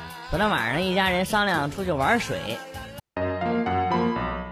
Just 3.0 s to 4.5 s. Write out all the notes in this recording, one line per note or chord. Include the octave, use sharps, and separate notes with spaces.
F#2 D#5
F3 A#3 F5
F#2 F#5
F3 A#3 B5
B1